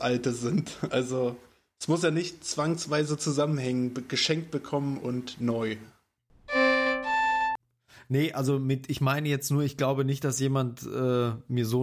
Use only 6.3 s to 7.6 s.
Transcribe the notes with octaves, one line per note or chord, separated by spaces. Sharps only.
C4 D5
A5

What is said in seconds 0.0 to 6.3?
alte sind. Also es muss ja nicht zwangsweise zusammenhängen, geschenkt bekommen und neu.